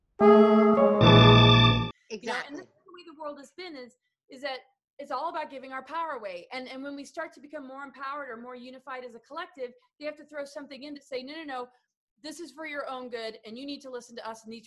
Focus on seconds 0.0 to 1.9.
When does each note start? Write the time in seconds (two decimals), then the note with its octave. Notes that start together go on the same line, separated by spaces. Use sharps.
0.21 A3 G#4
0.77 G#3 C#5
1.01 A#1 E3 A5 D6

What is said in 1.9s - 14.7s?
You know, and this is the way the world has been is is that it's all about giving our power away. And and when we start to become more empowered or more unified as a collective, they have to throw something in to say, no, no, no, this is for your own good, and you need to listen to us, and these